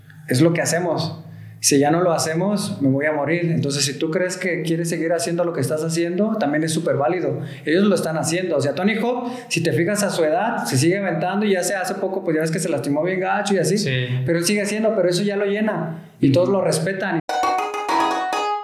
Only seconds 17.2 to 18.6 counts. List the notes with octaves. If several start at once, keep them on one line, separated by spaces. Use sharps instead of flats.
F#5
F#4
G#4
G#4
F#3 C#4 E4 F#4
G#4
F#4
G#4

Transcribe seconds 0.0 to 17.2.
es lo que hacemos. Si ya no lo hacemos, me voy a morir. Entonces, si tú crees que quieres seguir haciendo lo que estás haciendo, también es súper válido. Ellos lo están haciendo. O sea, Tony Hawk, si te fijas a su edad, se sigue aventando y ya se hace poco, pues ya ves que se lastimó bien gacho y así. Pero él sigue haciendo, pero eso ya lo llena. Y todos lo respetan.